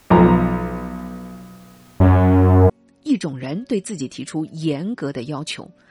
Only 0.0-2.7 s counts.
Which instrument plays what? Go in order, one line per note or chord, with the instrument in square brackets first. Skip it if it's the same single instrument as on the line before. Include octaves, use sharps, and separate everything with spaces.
[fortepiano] B1 F3 A#5
[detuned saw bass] F#2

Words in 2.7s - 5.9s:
一种人对自己提出严格的要求，